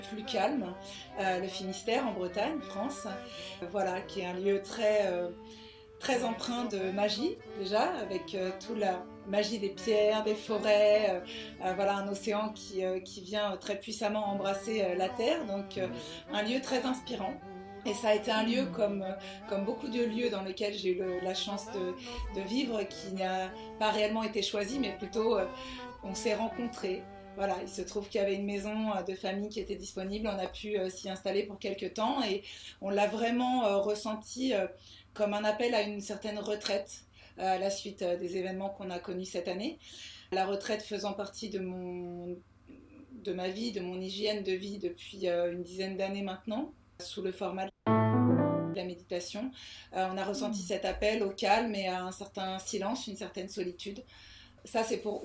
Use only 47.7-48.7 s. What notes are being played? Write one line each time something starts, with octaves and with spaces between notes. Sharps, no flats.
A2 A3
B3
E3 G3 C4
D4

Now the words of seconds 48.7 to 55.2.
la méditation. Euh, on a ressenti mm. cet appel au calme et à un certain silence, une certaine solitude. Ça, c'est pour